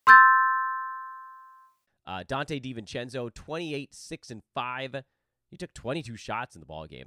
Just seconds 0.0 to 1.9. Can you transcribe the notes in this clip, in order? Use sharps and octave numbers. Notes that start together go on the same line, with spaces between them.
C6 E6 G6 A6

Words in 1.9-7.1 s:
Uh, Donte DiVincenzo, 28, 6, and 5 he took 22 shots in the ball game.